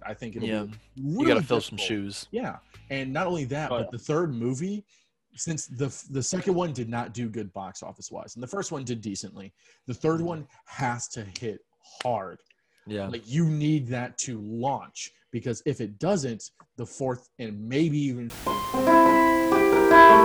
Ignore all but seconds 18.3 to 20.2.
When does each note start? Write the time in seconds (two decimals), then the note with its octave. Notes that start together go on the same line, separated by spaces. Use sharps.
18.46 C6
18.74 C4
18.87 E4
19.06 B5
19.52 G4
19.72 A#4
19.91 E4
20.09 A3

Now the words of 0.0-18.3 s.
I think it'll Yeah. be You got to fill some shoes. Yeah, and not only that, Oh, but yeah. the third movie, since the the second one did not do good box office wise, and the first one did decently, the third one has to hit hard. Yeah. Like you need that to launch because if it doesn't, the fourth and maybe even